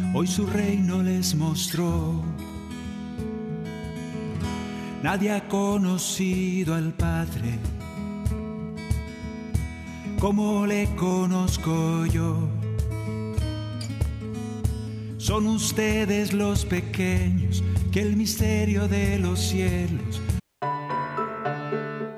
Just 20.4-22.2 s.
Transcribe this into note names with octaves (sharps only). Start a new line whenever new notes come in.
D3 B5
F#1 B5
A3 E6
D3
A3
A3